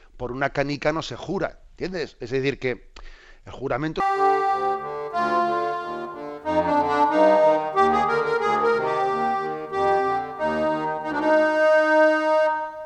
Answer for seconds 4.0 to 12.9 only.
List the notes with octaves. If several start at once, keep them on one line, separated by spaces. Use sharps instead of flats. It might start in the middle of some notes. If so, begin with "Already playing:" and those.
Already playing: G4
D3
D2
D3
D2 F4
D3
D#2
D3
F2 D#4
D4
D3
D4
G2 D#4
D#3
D#2 G4
G#4
D3 A#4
A#4
D2 G#4
A#4
C3 D#3
G4
D#2
D#3
F2 G4
D3
D#2 D#4
D#3
D2 D#4
D4
D#4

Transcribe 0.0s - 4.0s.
por una canica no se jura, ¿entiendes? Es decir, que el juramento